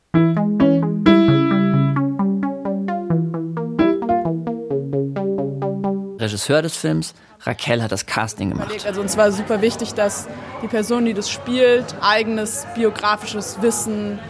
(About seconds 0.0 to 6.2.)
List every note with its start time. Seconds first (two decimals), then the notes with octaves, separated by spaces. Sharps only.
0.14 E3 E4
0.37 G#3
0.60 E3 C#4
0.83 G#3
1.06 G3 E4
1.28 C#3
1.51 G3
1.74 C#3
1.96 C#4
2.19 G3
2.43 C#4
2.65 G3
2.88 F4
3.10 E3
3.34 E3
3.57 A#3
3.79 G3 E4
4.02 A#3
4.09 F4
4.25 E3
4.47 A#3
4.70 C#3
4.93 C#3
5.16 G3
5.38 C#3
5.62 G3
5.84 G3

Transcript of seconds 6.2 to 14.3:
Regisseur des Films, Raquel hat das Casting gemacht. Also uns war super wichtig, dass die Person, die das spielt, eigenes biografisches Wissen